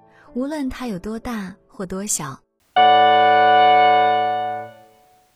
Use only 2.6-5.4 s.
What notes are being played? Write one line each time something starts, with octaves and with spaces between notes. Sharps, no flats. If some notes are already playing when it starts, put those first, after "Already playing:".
A2 D5 F#5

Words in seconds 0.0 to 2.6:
无论它有多大或多小，